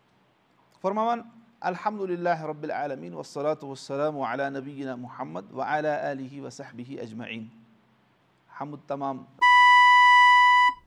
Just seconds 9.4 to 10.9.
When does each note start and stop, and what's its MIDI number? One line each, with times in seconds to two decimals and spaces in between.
9.42 10.68 83